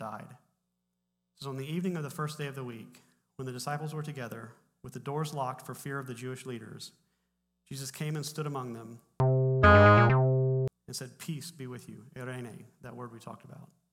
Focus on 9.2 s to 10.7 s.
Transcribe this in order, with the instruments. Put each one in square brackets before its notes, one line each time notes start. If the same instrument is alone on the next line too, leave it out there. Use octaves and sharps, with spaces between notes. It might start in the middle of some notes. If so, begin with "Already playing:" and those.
Already playing: [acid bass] C3
[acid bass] F2 [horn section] G#3
[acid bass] G2
G#2
A#2
C3